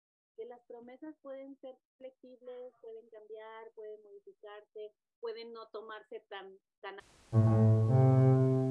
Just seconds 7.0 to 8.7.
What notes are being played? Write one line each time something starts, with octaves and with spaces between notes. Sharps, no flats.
A2
C3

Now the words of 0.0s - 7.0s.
que las promesas pueden ser flexibles, pueden cambiar, pueden modificarse, pueden no tomarse tan, tan